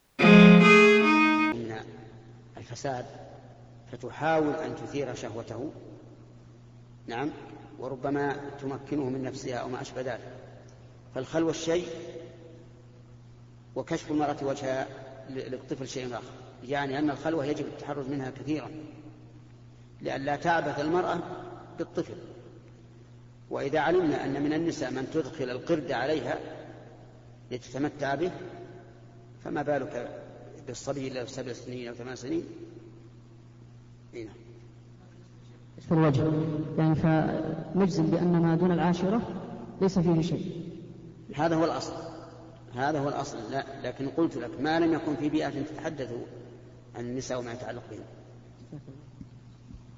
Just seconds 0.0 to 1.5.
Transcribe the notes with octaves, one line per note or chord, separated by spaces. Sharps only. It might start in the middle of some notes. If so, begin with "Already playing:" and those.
F3 G#3
A3 G#4
D#4